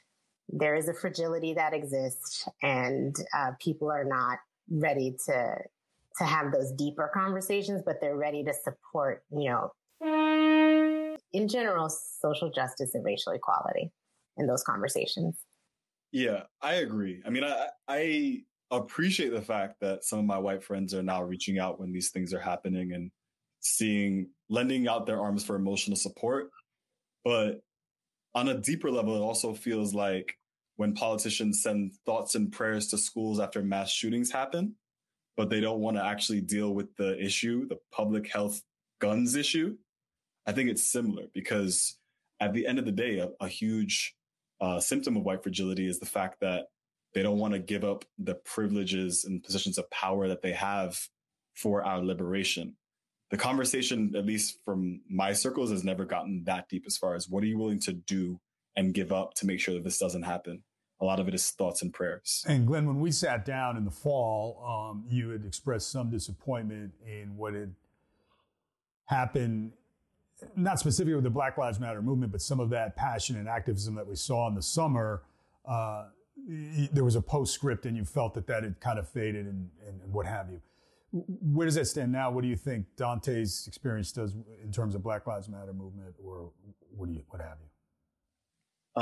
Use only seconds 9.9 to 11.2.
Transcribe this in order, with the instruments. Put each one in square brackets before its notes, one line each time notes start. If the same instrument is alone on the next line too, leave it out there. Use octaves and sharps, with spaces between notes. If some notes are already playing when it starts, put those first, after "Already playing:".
[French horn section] D#4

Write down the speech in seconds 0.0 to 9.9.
there is a fragility that exists and uh, people are not ready to, to have those deeper conversations, but they're ready to support, you know,